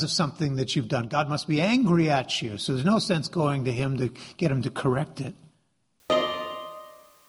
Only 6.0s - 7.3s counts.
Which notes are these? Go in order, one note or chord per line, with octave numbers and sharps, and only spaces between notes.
D5 D#5 A#5 C6